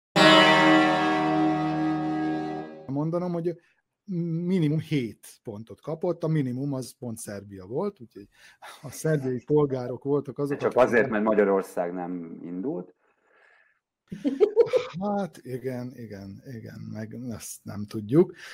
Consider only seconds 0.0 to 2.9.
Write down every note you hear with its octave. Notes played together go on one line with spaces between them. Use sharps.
D#2 F#3 G3